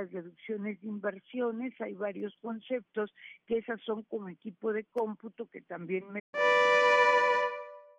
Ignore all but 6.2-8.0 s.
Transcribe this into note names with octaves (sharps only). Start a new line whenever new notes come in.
B4 D5